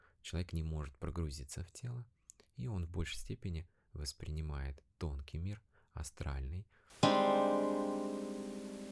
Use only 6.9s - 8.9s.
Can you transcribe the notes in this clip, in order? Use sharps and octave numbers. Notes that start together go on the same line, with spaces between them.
G3 G#3 C4 D4 D#4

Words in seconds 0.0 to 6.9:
человек не может прогрузиться в тело, и он в большей степени воспринимает тонкий мир, астральный,